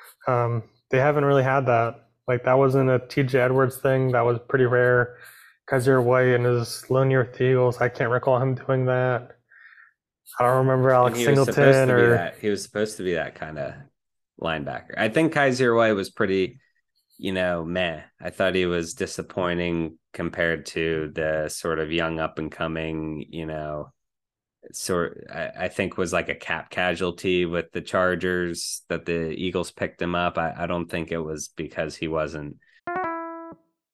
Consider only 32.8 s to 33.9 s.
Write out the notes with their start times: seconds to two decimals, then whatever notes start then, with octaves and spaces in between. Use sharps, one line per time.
32.87 F4
32.96 F#4
33.04 E4